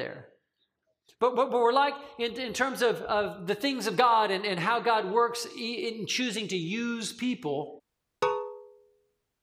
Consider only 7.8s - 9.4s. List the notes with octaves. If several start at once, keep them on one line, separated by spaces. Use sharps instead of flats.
G#4 B4 A5 A#5 C#6 D#6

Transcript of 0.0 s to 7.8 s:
there. But, but, but we're like, in, in terms of, of the things of God and, and how God works in choosing to use people,